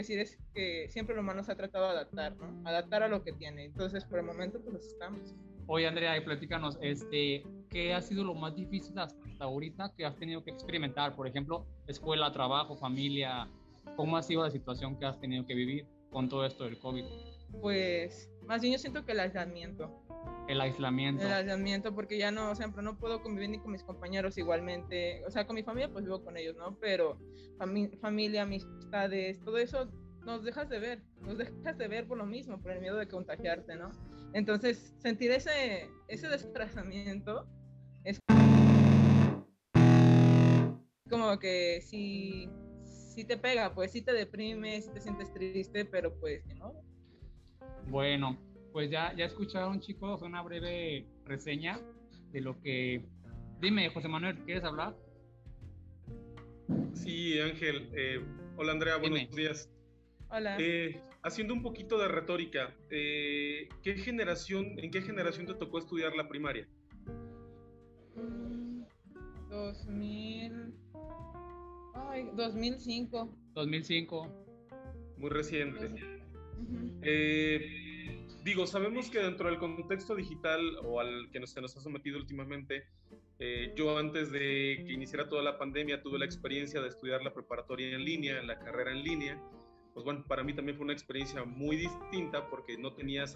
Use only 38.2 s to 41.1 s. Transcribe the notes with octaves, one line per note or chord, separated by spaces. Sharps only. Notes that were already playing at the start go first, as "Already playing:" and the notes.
G2 C#3 A3
B2 E3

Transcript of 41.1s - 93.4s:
como que si, si te pega, pues si te deprimes, si te sientes triste, pero pues, ¿no? Bueno, pues ya, ya escucharon chicos una breve reseña de lo que... Dime, José Manuel, ¿quieres hablar? Sí, Ángel. Eh, hola Andrea, buenos días. Hola. Eh, haciendo un poquito de retórica, eh, ¿qué generación, ¿en qué generación te tocó estudiar la primaria? 2000. Ay, 2005. 2005. Muy reciente. Eh, digo, sabemos que dentro del contexto digital o al que nos, nos ha sometido últimamente, yo antes de que iniciara toda la pandemia tuve la experiencia de estudiar la preparatoria en línea, la carrera en línea pues bueno, para mí también fue una experiencia muy distinta porque no tenías